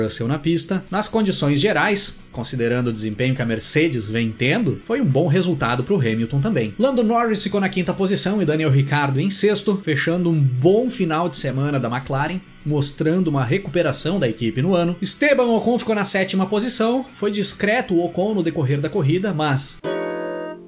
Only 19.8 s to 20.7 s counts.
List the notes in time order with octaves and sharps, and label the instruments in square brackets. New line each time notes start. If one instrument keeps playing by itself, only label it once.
[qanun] F3 A3 D4 [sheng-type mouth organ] D#4 [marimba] G4 [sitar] B4 C#5